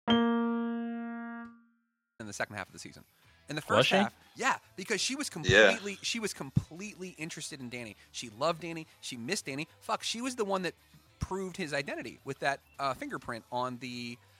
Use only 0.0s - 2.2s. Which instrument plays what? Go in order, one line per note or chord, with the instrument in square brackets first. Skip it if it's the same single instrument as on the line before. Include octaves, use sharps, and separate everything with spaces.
[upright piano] A#3 G7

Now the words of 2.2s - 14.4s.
and the second half of the season? In the first she? half, yeah, because she was completely she was completely interested in Danny. She loved Danny. She missed Danny. Fuck, she was the one that proved his identity with that uh, fingerprint on the